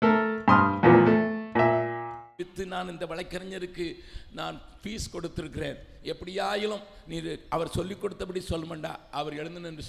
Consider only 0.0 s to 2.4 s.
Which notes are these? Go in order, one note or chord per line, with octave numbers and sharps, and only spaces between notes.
A3 A4 A#4
G2 C6 D#6 F6
E2 A#2 F3 B3
A3
A#2 E5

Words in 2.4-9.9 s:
விற்று நான் இந்த வழக்கறிஞருக்கு நான் ஃபீஸ் கொடுத்திருக்கிறேன். எப்படியாயிலும் நீ அவர் சொல்லிக் கொடுத்தபடி சொல்லுமண்டா? அவர் எழுந்து நின்று